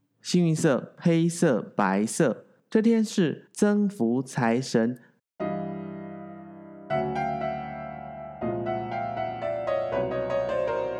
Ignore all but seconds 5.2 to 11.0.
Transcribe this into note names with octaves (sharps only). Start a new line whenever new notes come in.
G2 E3 G3 D#5 F5
D2 C#3 F#3 E5 F#5
F5 G5
E5 F#5
C2 A#2 F3 G#3 D#5 F5
E5 F#5
F5 G5
E5 F#5
D5 E5
C#5 D#5
C2 B2 F#3 B4 C#5
C#5 D#5
C#5 D#5
C5 D5
A#4 C5